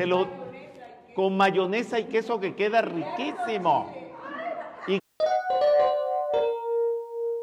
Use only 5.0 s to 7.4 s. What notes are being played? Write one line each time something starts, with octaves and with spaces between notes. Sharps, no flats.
D#5
F#5
C5
D5
C5
A#4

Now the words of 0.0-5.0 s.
lo, con mayonesa y queso que queda riquísimo. Y